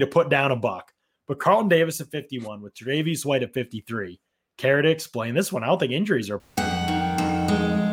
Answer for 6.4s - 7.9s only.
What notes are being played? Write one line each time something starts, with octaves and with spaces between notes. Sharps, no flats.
F2 F#5
D#3
F2
G#3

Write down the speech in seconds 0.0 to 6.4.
to put down a buc, but Carlton Davis at 51 with Tre'Davious White at 53. Care to explain this one? I don't think injuries are a